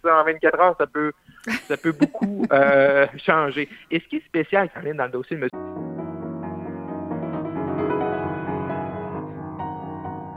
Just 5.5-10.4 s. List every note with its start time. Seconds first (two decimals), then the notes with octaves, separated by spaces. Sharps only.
5.53 F#2 D#4 F#4
5.76 E3 A#3 C#4
5.98 F#2 E4
6.20 E3 A#3 C#4
6.43 F#2
6.65 E3 A#3 C#4
6.88 F#2 D#4
7.11 E3 A#3 C#4
7.23 E4
7.33 G#1 D#4
7.45 E4
7.56 F#2 C#3
7.67 D#4 F#4
7.78 G#1 E4 G#4
7.90 G#4 B4
8.01 F#2 D#5 F#5
8.04 C#3
8.12 E5 G#5
8.23 G#1
8.47 F#2 C#3
8.69 G#1 E5 G#5
8.91 F#2 C#3
9.14 G#1
9.37 F#2 D#3
9.59 G#1 F#5 A#5
9.82 F#2 D#3
10.04 G#1 F#5 A#5